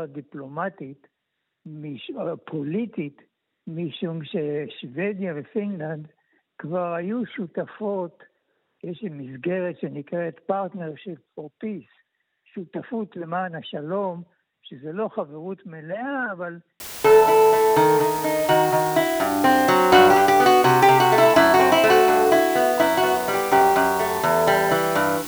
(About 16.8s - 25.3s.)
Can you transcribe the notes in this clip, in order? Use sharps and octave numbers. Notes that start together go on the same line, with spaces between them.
E2 A4
E4
A3
D#3
D#3
D#4
D#3 F#4
D#3
E4
G2
C4
F#3
G2 F#4
G4
G2
G4
B3
F#4
C3 F#4
G4
C3
F#4
A3
E4
F#2 E4
F#4
C4
E4
A3
F#4
G2
E4
B3
F#2 E4
F#4
B3
G3
G4
F#2 G4
F#2
A3
E2
G3
E3
G2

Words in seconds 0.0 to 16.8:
דיפלומטית, מש... פוליטית, משום ששוודיה ופינלנד כבר היו שותפות יש מסגרת שנקראת Partnership for Peace, שותפות למען השלום, שזה לא חברות מלאה, אבל